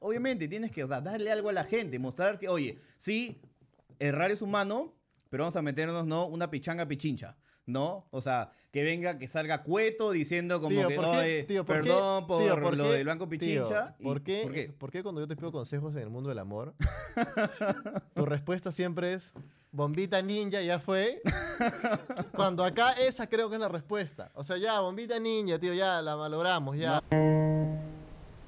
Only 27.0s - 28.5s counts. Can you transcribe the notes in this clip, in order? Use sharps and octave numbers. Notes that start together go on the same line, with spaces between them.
D#3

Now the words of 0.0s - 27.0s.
Obviamente, tienes que, o sea, darle algo a la gente, mostrar que, oye, sí, errar es humano, pero vamos a meternos, ¿no? Una pichanga pichincha. ¿No? O sea, que venga, que salga cueto diciendo como Tío, que, ¿por qué? "Oye, Tío, ¿por qué? perdón por Tío, ¿por lo qué? del Banco Pichincha. Tío, ¿por, y- qué, ¿Por qué? por qué cuando yo te pido consejos en el mundo del amor, tu respuesta siempre es bombita ninja, ya fue? Cuando acá esa creo que es la respuesta. O sea, ya, bombita ninja, tío, ya la malogramos, ya.